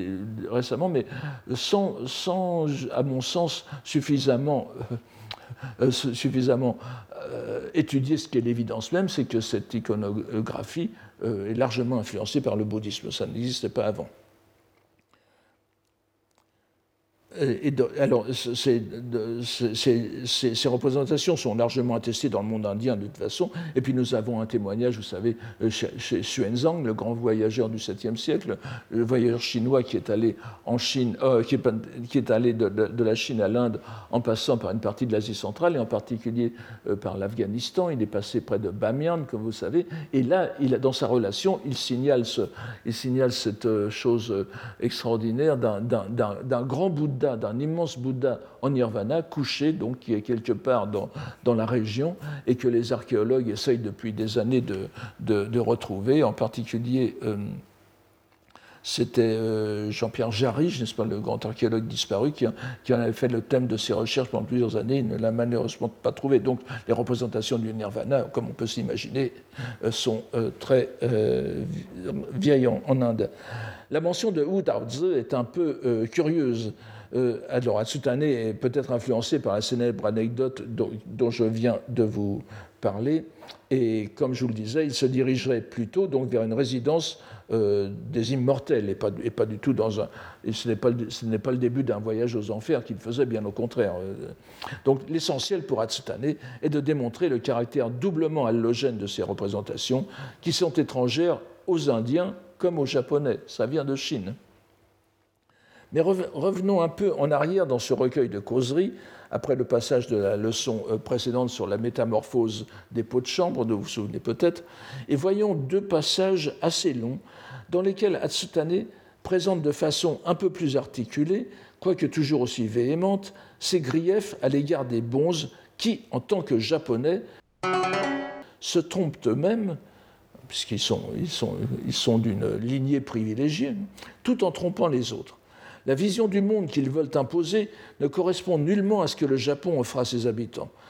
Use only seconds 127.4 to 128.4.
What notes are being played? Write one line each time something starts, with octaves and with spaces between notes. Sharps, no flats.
F#3
F#4
F#3
G3
C#4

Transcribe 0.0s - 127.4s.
récemment, mais sans, sans, à mon sens, suffisamment, euh, suffisamment étudier ce qu'est l'évidence même, c'est que cette iconographie est largement influencée par le bouddhisme. Ça n'existait pas avant. Et alors, ces, représentations sont largement attestées dans le monde indien de toute façon. Et puis nous avons un témoignage, vous savez, euh, chez, Xuanzang, le grand voyageur du 7e siècle, le voyageur chinois qui est allé euh, de, la Chine à l'Inde en passant par une partie de l'Asie centrale et en particulier euh, par l'Afghanistan. Il est passé près de Bamiyan, comme vous savez. Et là, dans sa relation, il signale, ce, il signale cette chose extraordinaire d'un grand Bouddha d'un immense Bouddha en nirvana, couché, donc qui est quelque part dans, dans la région, et que les archéologues essayent depuis des années de, de, retrouver, en particulier. Euh, c'était euh, Jean-Pierre Jarry, n'est-ce pas, le grand archéologue disparu, qui, qui, en avait fait le thème de ses recherches pendant plusieurs années. Il ne l'a malheureusement pas trouvé. Donc, les représentations du nirvana, comme on peut s'imaginer, euh, sont très vieilles en, Inde. La mention de Wu Taozi est un peu curieuse Euh, alors, Atsutane est peut-être influencé par la célèbre anecdote dont, je viens de vous parler, et comme je vous le disais, il se dirigerait plutôt donc vers une résidence euh, des immortels, et pas, du tout dans un. Ce n'est pas, le début d'un voyage aux enfers qu'il faisait, bien au contraire. Euh. Donc, l'essentiel pour Atsutane est de démontrer le caractère doublement allogène de ces représentations, qui sont étrangères aux Indiens comme aux Japonais. Ça vient de Chine. Mais revenons un peu en arrière dans ce recueil de causeries, après le passage de la leçon euh, précédente sur la métamorphose des pots de chambre, dont vous vous souvenez peut-être, et voyons deux passages assez longs dans lesquels Atsutane présente de façon un peu plus articulée, quoique toujours aussi véhémente, ses griefs à l'égard des bonzes qui, en tant que japonais,